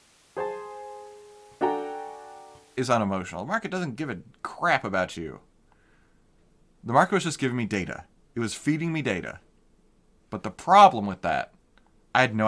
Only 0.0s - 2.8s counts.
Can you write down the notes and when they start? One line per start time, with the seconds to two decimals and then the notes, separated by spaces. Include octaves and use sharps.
0.37 G#4 C5 G#5 A5
1.61 D4 F#4 A4 G5 G#5 A#5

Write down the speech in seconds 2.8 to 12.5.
is unemotional. The market doesn't give a crap about you. The market was just giving me data. It was feeding me data. But the problem with that, I had no